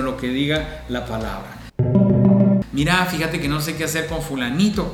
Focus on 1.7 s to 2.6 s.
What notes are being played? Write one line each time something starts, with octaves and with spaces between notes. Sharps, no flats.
B2
G3
B2
G3
G3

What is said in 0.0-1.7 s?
lo que diga la palabra.